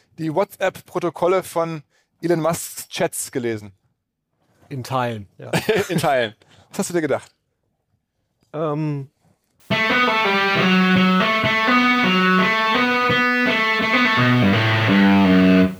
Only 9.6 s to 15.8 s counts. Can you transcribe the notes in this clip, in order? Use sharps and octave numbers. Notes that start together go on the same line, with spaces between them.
A3
B3
A3
G3
E3
F#3
F#3
A3
A3
B3
F#3
A3
B3
B3
A3
A3
B3
A3
B2
G2
A2
G2
F#2